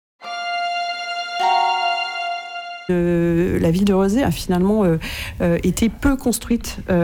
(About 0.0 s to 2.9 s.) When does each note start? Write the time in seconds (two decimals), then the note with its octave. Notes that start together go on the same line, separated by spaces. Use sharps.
0.24 F5 D6 F6 C7
1.39 F#4 G5 A#5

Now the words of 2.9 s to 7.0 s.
euh, la ville de Rezé a finalement euh, été peu construite